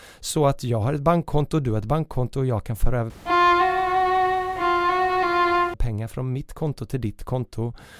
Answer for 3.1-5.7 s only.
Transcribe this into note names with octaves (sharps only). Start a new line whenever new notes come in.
F4
F#4
F4
F#4
F4